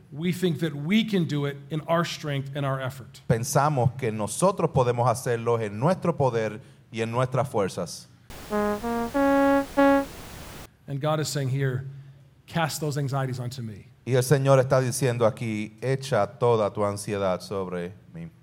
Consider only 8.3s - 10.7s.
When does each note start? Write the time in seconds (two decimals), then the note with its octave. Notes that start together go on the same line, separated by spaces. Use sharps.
8.51 G#3
8.83 A#3
9.15 C#4
9.78 C#4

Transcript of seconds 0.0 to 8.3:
We think that we can do it in our strength and our effort. Pensamos que nosotros podemos hacerlo en nuestro poder y en nuestras fuerzas.